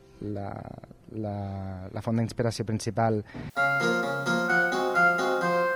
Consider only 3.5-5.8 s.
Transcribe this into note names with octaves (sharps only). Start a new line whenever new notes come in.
C#3 F5
F3 A#3 F4 A#4
C#3
F3 A#3 F4 A#4
F3 F#5
G#3 C4 F#4
F3 F5
G#3 C4 F#4
F3 C5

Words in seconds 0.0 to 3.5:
la, la, la font d'inspiració principal